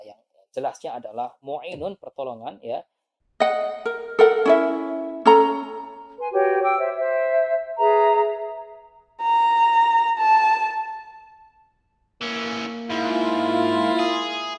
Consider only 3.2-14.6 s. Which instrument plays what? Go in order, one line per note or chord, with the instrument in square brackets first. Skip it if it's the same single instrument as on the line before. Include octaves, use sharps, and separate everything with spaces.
[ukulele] D#5 F#5
A#4
A4 A#4 F#5
C#4 E4 E5
C#4 A4 A#5
[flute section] B4 G#5 C6
F#4 G4 B4 C#5
G5 D6 E6
C5 E5
C5 E5
G#4 B4 E5 A#5
[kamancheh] A#5
A5
[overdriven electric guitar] E3 C#4 [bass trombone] A#3
[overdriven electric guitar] G#2 [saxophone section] E4 F4
[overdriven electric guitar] G#4